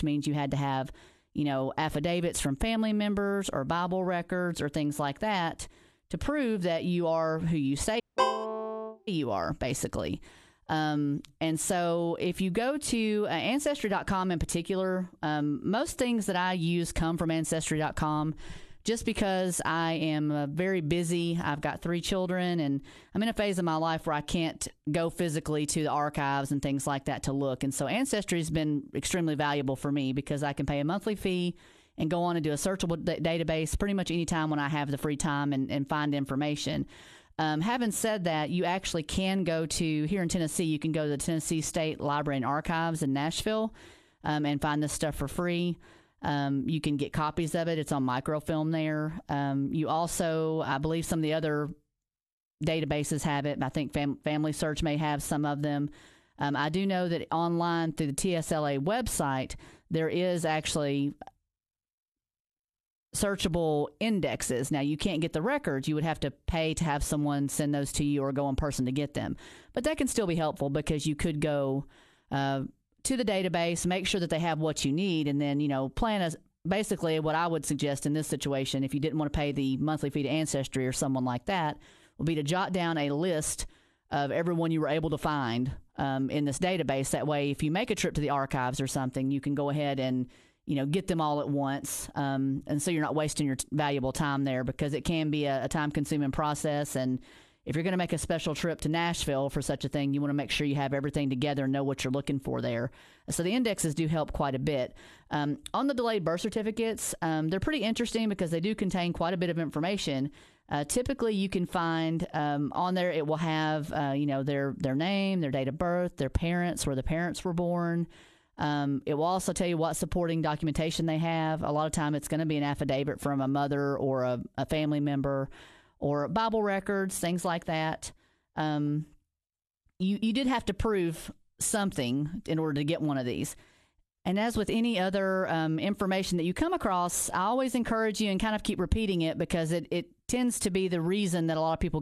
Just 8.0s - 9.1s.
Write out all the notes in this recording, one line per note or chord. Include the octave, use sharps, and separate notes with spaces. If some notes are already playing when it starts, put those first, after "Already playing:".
A3 F#4 G4 C5 G5 B5 C6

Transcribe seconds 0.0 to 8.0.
means you had to have, you know, affidavits from family members or Bible records or things like that to prove that you are who you say